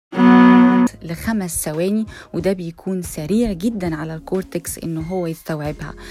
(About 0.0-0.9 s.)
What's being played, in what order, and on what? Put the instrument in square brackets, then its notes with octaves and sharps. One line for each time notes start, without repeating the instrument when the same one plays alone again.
[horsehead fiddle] F#3 B3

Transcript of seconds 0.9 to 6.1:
ل 5 ثواني وده بيكون سريع جدا على ال cortex إنه هو يستوعبها.